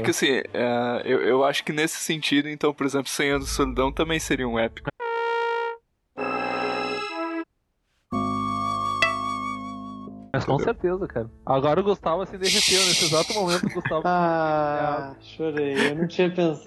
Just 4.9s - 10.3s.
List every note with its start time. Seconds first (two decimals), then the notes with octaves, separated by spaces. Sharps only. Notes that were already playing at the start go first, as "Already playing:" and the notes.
5.01 A#4
6.17 B1 C4 G#4 E6 E7
7.09 E4
8.12 G#1 C#6 D6
9.02 E5